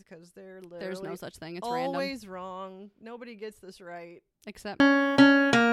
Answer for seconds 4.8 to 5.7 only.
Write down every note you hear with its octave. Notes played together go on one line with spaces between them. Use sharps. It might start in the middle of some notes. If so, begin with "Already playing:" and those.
Already playing: C#4
C#4
A#3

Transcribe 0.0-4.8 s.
because they're literally There's no such thing. It's random. always wrong. Nobody gets this right. Except